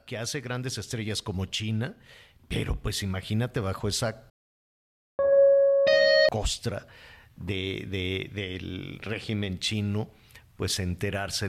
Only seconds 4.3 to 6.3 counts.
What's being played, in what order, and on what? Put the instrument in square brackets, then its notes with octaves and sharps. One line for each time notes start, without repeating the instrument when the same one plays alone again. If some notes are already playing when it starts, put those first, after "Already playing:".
[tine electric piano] C#5
[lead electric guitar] D#5